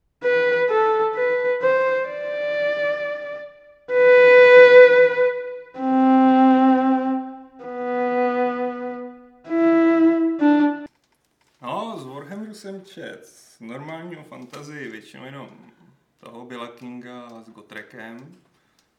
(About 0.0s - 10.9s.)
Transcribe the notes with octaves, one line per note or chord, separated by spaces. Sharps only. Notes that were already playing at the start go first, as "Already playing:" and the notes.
B4
A4
B4
C5
D5
B4
C4
B3
E4
D4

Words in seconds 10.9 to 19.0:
No, z Warhammeru jsem čet. Z normálního fantazii většinou jenom toho Billa Kinga s Gotrekem.